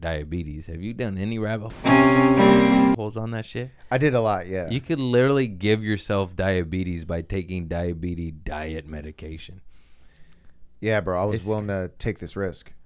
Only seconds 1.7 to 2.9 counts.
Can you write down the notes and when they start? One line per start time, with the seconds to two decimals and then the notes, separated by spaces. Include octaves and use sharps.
1.83 C3 C#4
2.36 G3 A#3 C4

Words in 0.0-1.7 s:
diabetes. Have you done any rabbit